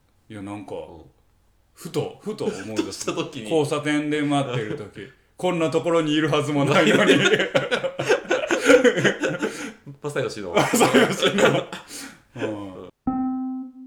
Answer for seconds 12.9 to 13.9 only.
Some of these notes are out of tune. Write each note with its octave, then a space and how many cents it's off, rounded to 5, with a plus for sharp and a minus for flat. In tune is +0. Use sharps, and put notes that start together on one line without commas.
C4 -15